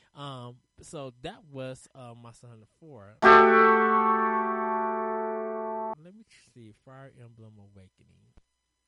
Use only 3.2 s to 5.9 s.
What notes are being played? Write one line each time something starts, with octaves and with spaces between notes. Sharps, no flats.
A3 F#4 G4 A4